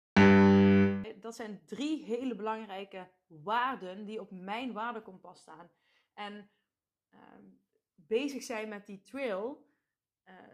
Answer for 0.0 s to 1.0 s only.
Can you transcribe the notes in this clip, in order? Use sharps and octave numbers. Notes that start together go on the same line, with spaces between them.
G2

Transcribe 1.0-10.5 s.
Dat zijn drie hele belangrijke waarden die op mijn waardekompas staan. En uh, bezig zijn met die trail, uh,